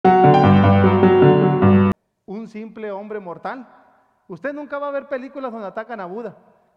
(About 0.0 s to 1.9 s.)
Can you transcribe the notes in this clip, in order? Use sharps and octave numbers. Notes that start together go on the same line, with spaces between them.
F#3 F#5
D3
G5
G2
G2
F#3
F#3
D3
F#3
G2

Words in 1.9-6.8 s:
Un simple hombre mortal. Usted nunca va a ver películas donde atacan a Buda,